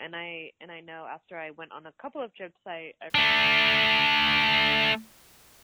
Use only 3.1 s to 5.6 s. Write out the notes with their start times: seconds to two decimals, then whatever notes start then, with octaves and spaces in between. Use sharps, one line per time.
3.15 A3 D4